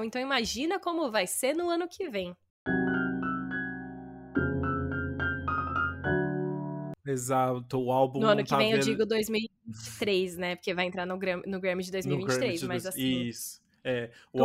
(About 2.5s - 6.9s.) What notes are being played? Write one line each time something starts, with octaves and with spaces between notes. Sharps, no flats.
C2 C3 D#3 F#3 F#6 G#6
F#6
F6 G6
E6 F#6
F#6 G#6
F1 E2 C#3 F3 F6 G6
E6 F#6
F6 G6
F6 G6
D#6 F6
D#6
E6
D#6 F6
D2 D3 F#3 F#6 G#6